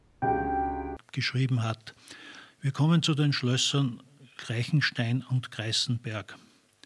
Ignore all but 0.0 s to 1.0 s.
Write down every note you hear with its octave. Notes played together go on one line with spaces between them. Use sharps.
C#2 D4 F#4 G4 G5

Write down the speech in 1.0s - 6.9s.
geschrieben hat. Wir kommen zu den Schlössern Reichenstein und Greißenberg.